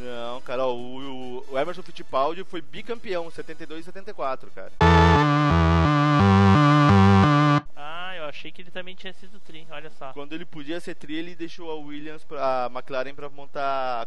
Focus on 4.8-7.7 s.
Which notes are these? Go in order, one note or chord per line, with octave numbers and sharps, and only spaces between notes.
E2 A4
D3
E2
D3
G2
D3
G2
D3